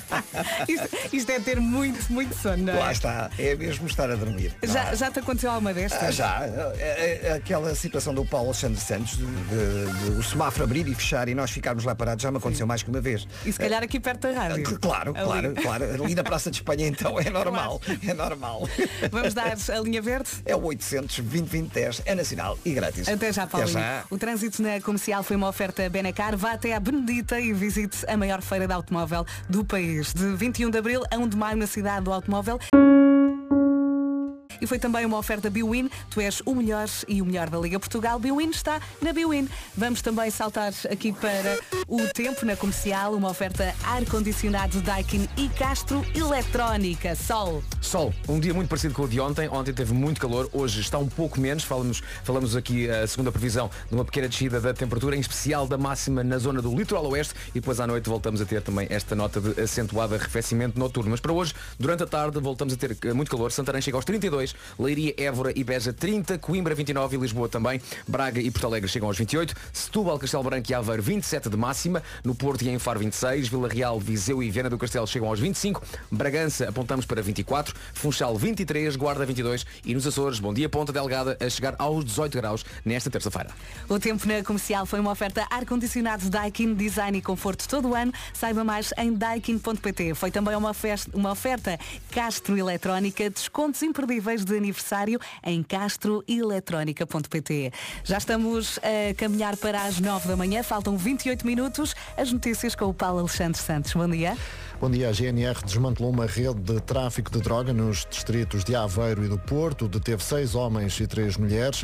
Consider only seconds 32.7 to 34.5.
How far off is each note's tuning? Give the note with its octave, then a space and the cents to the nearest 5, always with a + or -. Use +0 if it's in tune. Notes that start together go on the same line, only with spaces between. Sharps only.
C#4 +5
C#4 +15